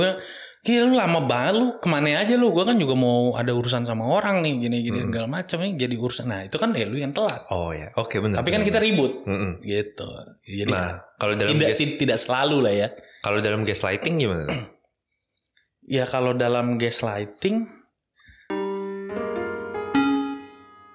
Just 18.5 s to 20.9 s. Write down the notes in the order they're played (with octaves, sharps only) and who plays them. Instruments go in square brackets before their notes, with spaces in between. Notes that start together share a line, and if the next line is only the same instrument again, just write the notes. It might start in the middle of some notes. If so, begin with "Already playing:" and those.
Already playing: [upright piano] G3 [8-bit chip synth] D#4
[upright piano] G#3
A#3
F4
G#4
[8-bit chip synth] C#4 [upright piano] G#4